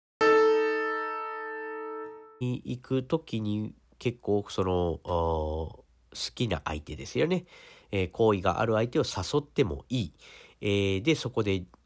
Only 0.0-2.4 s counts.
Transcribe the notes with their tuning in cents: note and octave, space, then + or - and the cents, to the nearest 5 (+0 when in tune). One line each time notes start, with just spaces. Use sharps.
D#4 +0 A4 +0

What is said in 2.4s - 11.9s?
行くときに結構その、好きな相手ですよね。え、好意がある相手を誘ってもいい。え、で、そこで